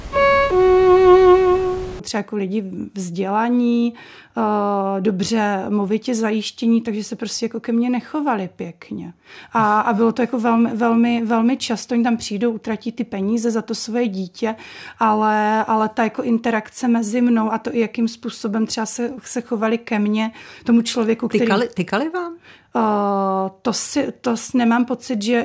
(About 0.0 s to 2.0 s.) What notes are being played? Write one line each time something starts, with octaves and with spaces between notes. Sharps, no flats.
C#5
F#4